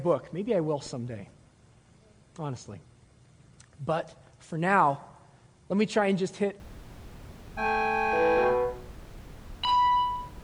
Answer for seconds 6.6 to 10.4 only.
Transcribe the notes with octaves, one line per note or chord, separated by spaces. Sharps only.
A3 G5 G#5
E3
B2
B5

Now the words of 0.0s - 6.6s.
book. Maybe I will someday. Honestly. But for now, let me try and just hit